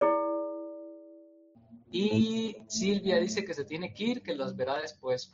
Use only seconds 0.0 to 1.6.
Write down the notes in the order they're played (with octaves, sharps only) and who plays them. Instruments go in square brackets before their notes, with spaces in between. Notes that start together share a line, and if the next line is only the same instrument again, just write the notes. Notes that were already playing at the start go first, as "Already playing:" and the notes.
[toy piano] E4 G#4 D5